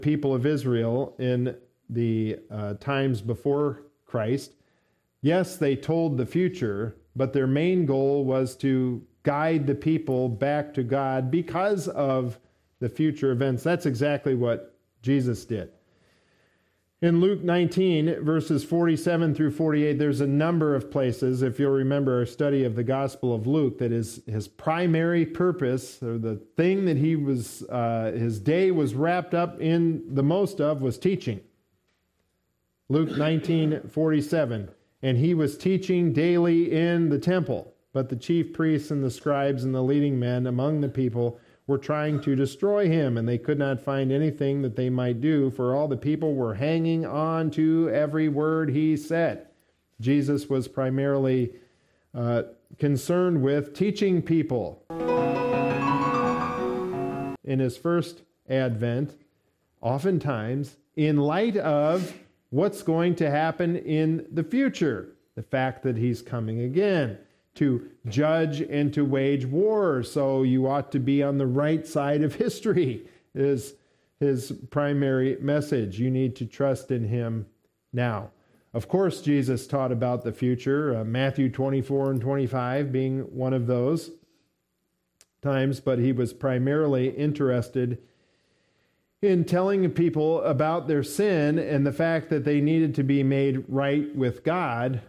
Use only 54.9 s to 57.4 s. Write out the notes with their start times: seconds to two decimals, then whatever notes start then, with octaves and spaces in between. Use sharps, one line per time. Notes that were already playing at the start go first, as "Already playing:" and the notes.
Already playing: E3
55.00 B3
55.08 B4
55.17 C#3
55.35 B3 B4
55.53 C#3 B4
55.70 C#3 G#5
55.82 C#6
55.87 D3 B5
56.01 C#6
56.05 B3
56.14 D6
56.23 E2 C#6
56.41 B3 D6
56.58 F#3
56.76 F#3
56.93 C#3
57.11 C#3